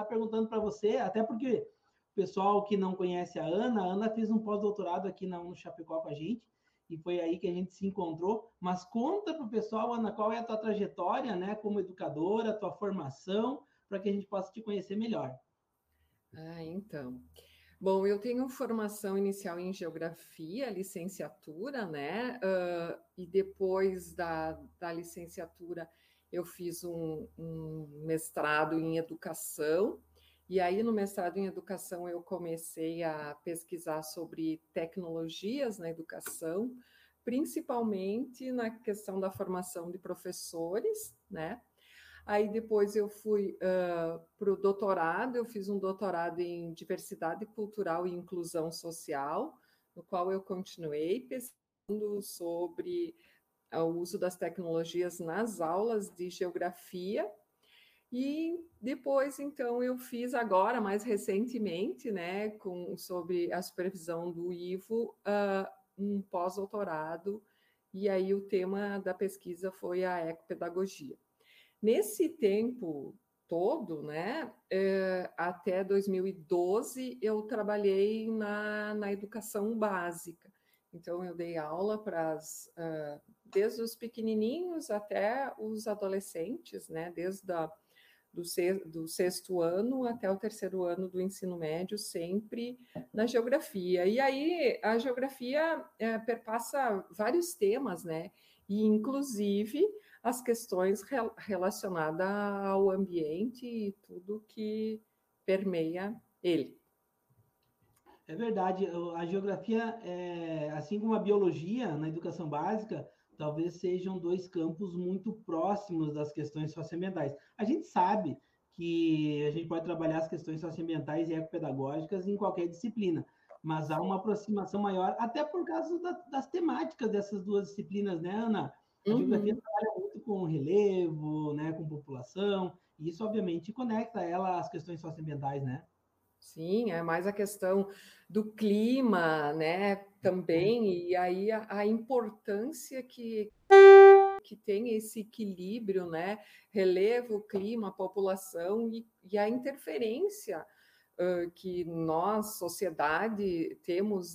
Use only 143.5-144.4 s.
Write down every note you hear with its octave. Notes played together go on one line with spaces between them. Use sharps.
G4